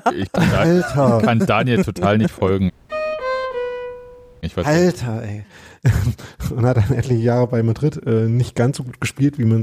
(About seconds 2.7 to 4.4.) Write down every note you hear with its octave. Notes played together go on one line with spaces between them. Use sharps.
D#5
C5
B4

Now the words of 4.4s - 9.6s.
Ich weiß nicht. Alter, ey. und hat dann etliche Jahre bei Madrid äh, nicht ganz so gut gespielt, wie man